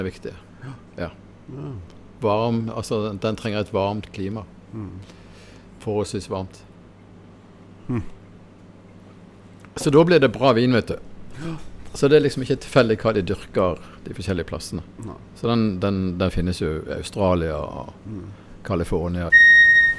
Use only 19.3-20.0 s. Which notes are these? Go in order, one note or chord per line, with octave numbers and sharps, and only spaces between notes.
A#6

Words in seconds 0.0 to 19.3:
er viktig. Ja. Varm, altså Den trenger et varmt klima. Mm. Forholdsvis varmt. Mm. Så da blir det bra vin, vet du. Så det er liksom ikke tilfeldig hva de dyrker de forskjellige plassene. Nei. Så den, den, den finnes jo i Australia og Mm. California,